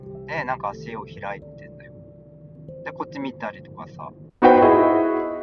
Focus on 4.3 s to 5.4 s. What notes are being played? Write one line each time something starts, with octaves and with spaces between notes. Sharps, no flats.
B3 D#4 F#4 B4 C5 G5
E4 F#4 G#4 D#5